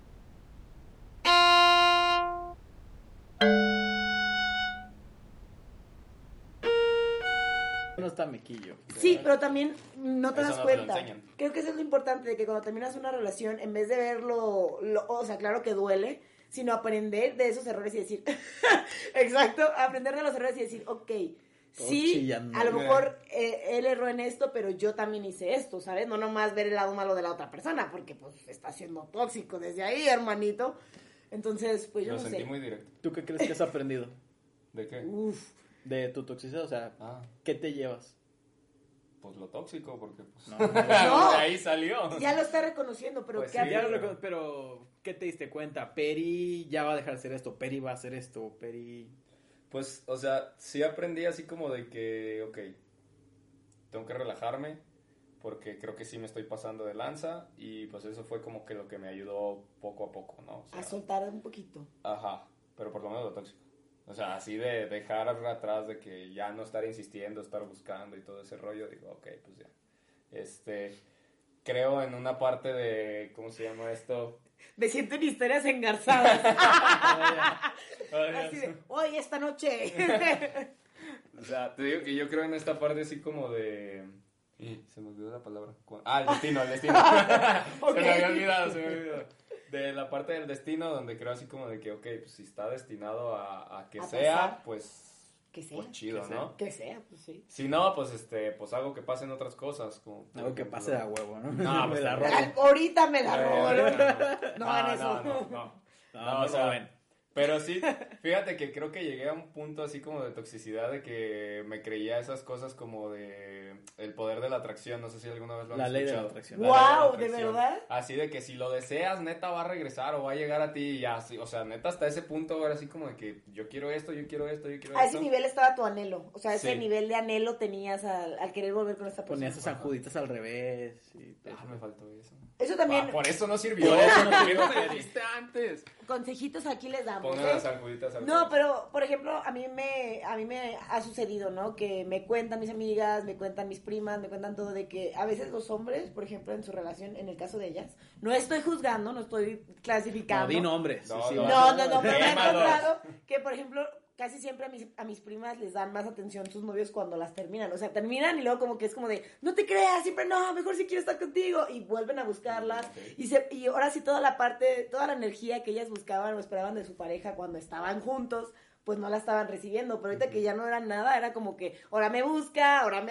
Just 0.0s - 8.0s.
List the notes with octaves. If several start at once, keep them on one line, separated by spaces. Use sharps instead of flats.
F4
G#3 A4 D5 F#5
A#4
F#5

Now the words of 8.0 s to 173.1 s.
uno está mequillo. Sí, pero también no te Eso das no te lo cuenta. Creo que eso es lo importante, de que cuando terminas una relación, en vez de verlo, lo- o sea, claro que duele, sino aprender de esos errores y decir, exacto, aprender de los errores y decir, ok, Todo sí, chillando. a lo mejor eh, él erró en esto, pero yo también hice esto, ¿sabes? No nomás ver el lado malo de la otra persona, porque pues está siendo tóxico desde ahí, hermanito. Entonces, pues yo Lo no sentí sé. muy directo. ¿Tú qué crees que has aprendido ¿De qué? Uf, de tu toxicidad? O sea, Ah, ¿qué te llevas? pues lo tóxico, porque pues... No, No. de ahí salió. ya lo está reconociendo, pero Pues ¿qué sí, Ya hace? lo recuerdo, pero ¿qué te diste cuenta? Peri ya va a dejar de hacer esto, Peri va a hacer esto, Peri... Pues, o sea, sí aprendí así como de que, ok, tengo que relajarme porque creo que sí me estoy pasando de lanza y pues eso fue como que lo que me ayudó poco a poco, ¿no? O sea, A soltar un poquito. Ajá, pero por lo menos lo tóxico. O sea, así de dejar atrás de que ya no estar insistiendo, estar buscando y todo ese rollo, digo, ok, pues ya. Este, creo en una parte de, ¿cómo se llama esto? Me siento en historias engarzadas. Ay, Así de, hoy, esta noche. O sea, te digo que yo creo en esta parte así como de... Se me olvidó la palabra. Ah, el destino, el destino. Se me había olvidado, se me había olvidado. De la parte del destino donde creo así como de que, ok, pues si está destinado a, a que A sea, pasar. pues... que sea. Pues chido, Que sea. ¿no? Que sea, pues sí. Si no, pues este, pues algo que pasen otras cosas. Como, Algo que pase de a huevo, ¿no? No, me pues, la no. robo. Ahorita me la robo. Eh, No, no, hagan no, eso. no, no. No, No, no o sea, roben. Pero sí, fíjate que creo que llegué a un punto así como de toxicidad de que me creía esas cosas como de el poder de la atracción, no sé si alguna vez lo han La ley de la escuchado. atracción. La ley la Wow, ¿de verdad? Así de que si lo deseas, neta va a regresar o va a llegar a ti y así, o sea, neta hasta ese punto era así como de que yo quiero esto, yo quiero esto, yo quiero A esto. ese nivel estaba tu anhelo. O sea, ese Sí. nivel de anhelo tenías al, al querer volver con esta persona. Ponías esas sanjuditas al revés y todo Ah, eso. me faltó eso. Eso también, Ah, por eso no sirvió. Eso no ¿Por qué sirvió. me dijiste antes. Consejitos aquí les damos. Pongan ¿eh? las sanjuditas al No, pero por ejemplo, a mí me a mí me ha sucedido, ¿no? Que me cuentan mis amigas, me cuentan mis primas, me cuentan todo de que a veces los hombres, por ejemplo, en su relación, en el caso de ellas, no estoy juzgando, no estoy clasificando. No, di nombres. No, Sí, no. No, no, no, pero me he encontrado que, por ejemplo, casi siempre a mis, a mis primas les dan más atención sus novios cuando las terminan. O sea, terminan y luego como que es como de, no te creas, siempre no, mejor si quiero estar contigo. Y vuelven a buscarlas. Ok. Y, se, y ahora sí toda la parte, toda la energía que ellas buscaban o esperaban de su pareja cuando estaban juntos, pues no la estaban recibiendo. Pero ahorita que ya no era nada, era como que ahora me busca, ahora me